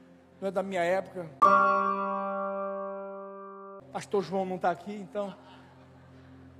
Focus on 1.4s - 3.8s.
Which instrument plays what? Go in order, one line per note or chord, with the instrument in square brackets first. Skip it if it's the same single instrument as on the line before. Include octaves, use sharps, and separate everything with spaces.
[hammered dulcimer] G3 C#6 [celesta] D6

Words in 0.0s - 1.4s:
Não é da minha época.